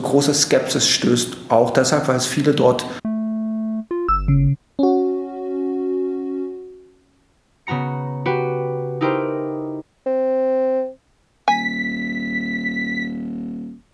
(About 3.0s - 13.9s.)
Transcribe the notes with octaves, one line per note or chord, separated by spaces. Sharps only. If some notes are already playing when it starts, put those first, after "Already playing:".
A3
F4
G1 E6
C#3
C#4 F#4
C#3 B3 F#4 A#5 C#7
F#4 G4 B4
D#4 E4 G4 A#4 C5
C4
D#1 G#5 B6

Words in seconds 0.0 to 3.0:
große Skepsis stößt. Auch deshalb, weil es viele dort